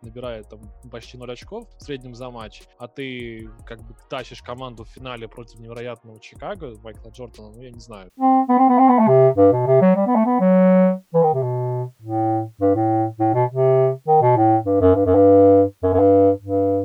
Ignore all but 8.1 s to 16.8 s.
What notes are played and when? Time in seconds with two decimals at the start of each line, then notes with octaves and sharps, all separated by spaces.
8.20 C4
8.49 B3
8.58 C4
8.69 B3
8.78 C4
8.89 B3
8.99 A3
9.08 C3
9.37 G2
9.52 B2
9.67 C3
9.82 F#3
9.96 G3
10.07 B3
10.15 A3
10.26 B3
10.40 F#3
11.14 E3
11.23 D#3
11.34 C3
11.43 B2
12.02 A2
12.61 G2
12.75 A2
13.19 A2
13.34 B2
13.49 C3
14.08 D#3
14.22 B2
14.37 A2
14.66 G2
14.81 F#2
14.95 G2
15.06 F#2
15.15 G2
15.83 F#2
15.93 F#2
15.99 G2
16.42 G2